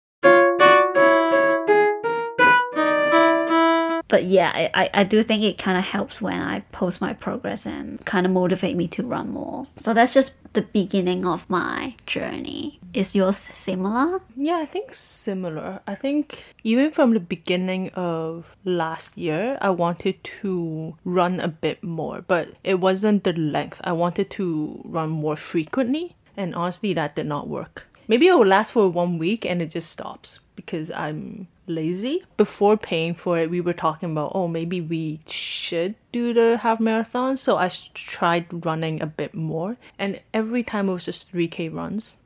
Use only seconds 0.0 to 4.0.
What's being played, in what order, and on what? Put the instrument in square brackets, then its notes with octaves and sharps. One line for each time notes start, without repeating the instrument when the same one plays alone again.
[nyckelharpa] F4 [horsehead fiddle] C#5
[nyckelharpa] F#4 [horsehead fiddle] D5
[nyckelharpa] E4 [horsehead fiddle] C#5
[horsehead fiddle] C#5
G#4
A#4
B4
[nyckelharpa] D#4 [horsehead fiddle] D5
[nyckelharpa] E4
E4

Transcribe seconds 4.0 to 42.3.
But yeah, I, I, I do think it kind of helps when I post my progress and kind of motivate me to run more. So that's just the beginning of my journey. Is yours similar? Yeah, I think similar. I think even from the beginning of last year, I wanted to run a bit more, but it wasn't the length. I wanted to run more frequently, and honestly, that did not work. Maybe it will last for one week and it just stops because I'm lazy. Before paying for it, we were talking about, oh, maybe we should do the half marathon. So I tried running a bit more, and every time it was just 3k runs.